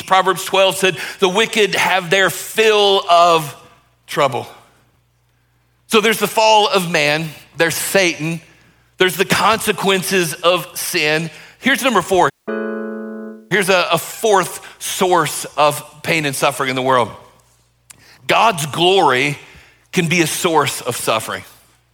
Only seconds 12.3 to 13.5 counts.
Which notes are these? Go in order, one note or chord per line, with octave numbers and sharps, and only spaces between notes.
A3 F4 G#4 A4 C#5 F#6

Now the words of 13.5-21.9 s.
Here's a, a fourth source of pain and suffering in the world God's glory can be a source of suffering.